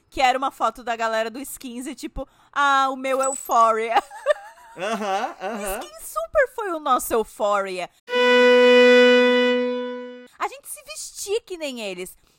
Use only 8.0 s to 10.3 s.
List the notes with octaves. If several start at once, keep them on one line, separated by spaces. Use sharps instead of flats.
B3 B4